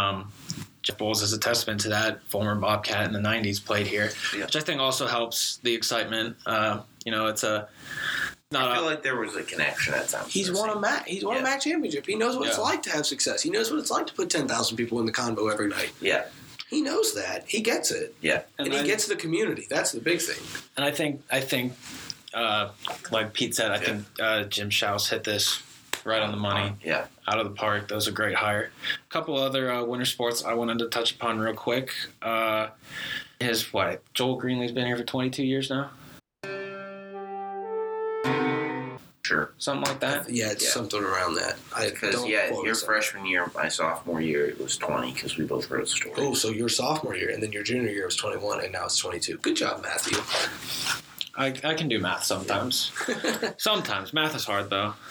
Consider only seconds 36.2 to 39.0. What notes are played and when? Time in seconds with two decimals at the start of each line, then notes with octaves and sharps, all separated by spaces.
36.43 G3
37.13 G4
37.63 A4
38.24 C3 D#3 B3